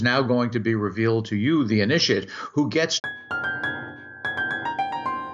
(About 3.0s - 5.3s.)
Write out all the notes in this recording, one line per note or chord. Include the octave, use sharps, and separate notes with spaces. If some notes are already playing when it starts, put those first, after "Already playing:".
G#6
F6
G6
G#6
G#6
G6
G#6
A#5
G5
A#5
C6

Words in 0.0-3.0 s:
now going to be revealed to you, the initiate, who gets